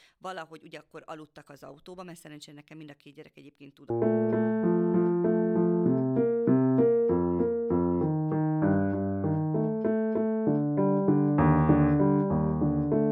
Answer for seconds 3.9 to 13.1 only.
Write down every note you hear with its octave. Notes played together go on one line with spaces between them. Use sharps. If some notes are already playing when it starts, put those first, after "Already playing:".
Already playing: A#2
A3
A3
F3
F3
A3
F3
C3
A#3
C3
A#3
F2
A#3
F2
D#3
D#3
G2
G2
D#3
A3
A3
A3
D3
G3
D3
D#2
D3
G3
D#2
D3
A3